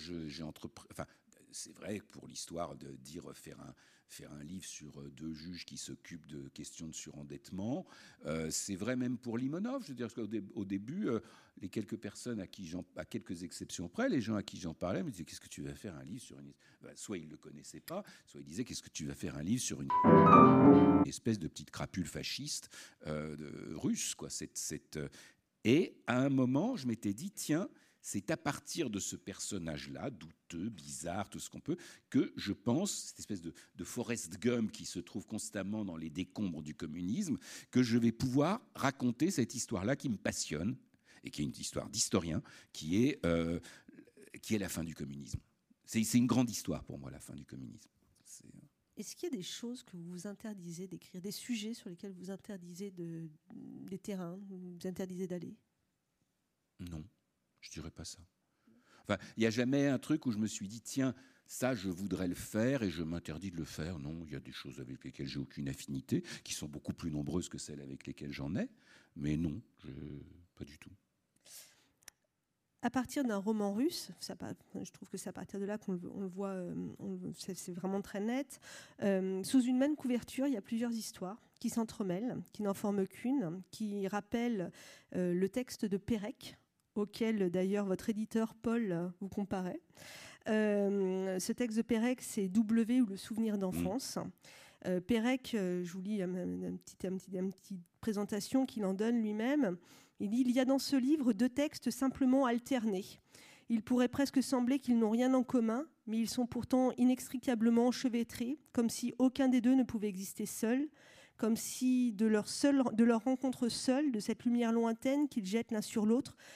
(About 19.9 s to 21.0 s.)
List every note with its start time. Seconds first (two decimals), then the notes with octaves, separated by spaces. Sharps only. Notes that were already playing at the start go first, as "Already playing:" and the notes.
Already playing: B5
20.04 G#1 F#2 C#3 E3 G3
20.26 D#6
20.32 F1 F2 C3 D6
20.60 F#2 D3 F3 G#3